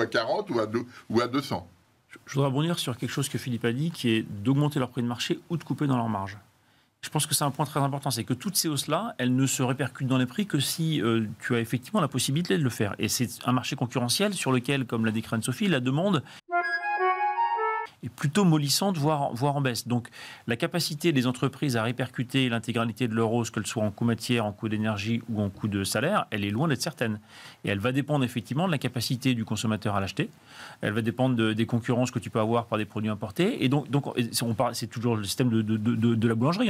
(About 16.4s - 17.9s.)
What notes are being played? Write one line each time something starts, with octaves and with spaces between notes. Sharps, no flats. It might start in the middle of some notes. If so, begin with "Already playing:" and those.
F4
G#6
G#5
F#4
G#5
A#5
A4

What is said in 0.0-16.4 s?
à 40 ou à, deux- ou à 200. Je voudrais rebondir sur quelque chose que Philippe a dit, qui est d'augmenter leur prix de marché ou de couper dans leur marge. Je pense que c'est un point très important, c'est que toutes ces hausses-là, elles ne se répercutent dans les prix que si euh, tu as effectivement la possibilité de le faire. Et c'est un marché concurrentiel sur lequel, comme l'a décrit Anne-Sophie, la demande